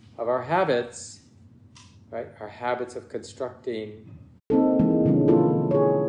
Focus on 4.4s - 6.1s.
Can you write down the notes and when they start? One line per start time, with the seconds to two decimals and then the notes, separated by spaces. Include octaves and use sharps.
4.50 A#3 C4 D#4 A4
4.79 E3 G#3 A#3 D#4
5.05 B2 D3 F3 G#3 C#4
5.28 A#3 E4 F4 A4
5.71 G#4 C#5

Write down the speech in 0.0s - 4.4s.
of our habits, right, our habits of constructing